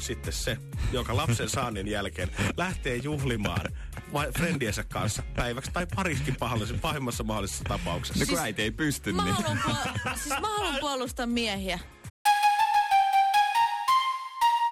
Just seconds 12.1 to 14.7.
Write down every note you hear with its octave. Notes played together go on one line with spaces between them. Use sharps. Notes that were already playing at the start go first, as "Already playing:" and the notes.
G#5
G#5
A5
G#5
G5
G5
G#5
A#5
C6
A#5